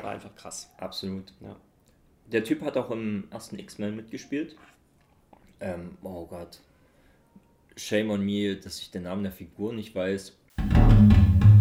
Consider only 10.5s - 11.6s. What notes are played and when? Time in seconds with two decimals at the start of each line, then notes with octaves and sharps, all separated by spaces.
10.58 C2
10.70 D1 D2
10.89 G#2 G#3
11.10 E2 G2
11.41 G#2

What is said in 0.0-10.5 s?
War einfach krass. Absolut. Ja. Der Typ hat auch im ersten X-Men mitgespielt. Ähm, oh Gott. Shame on me, dass ich den Namen der Figur nicht weiß.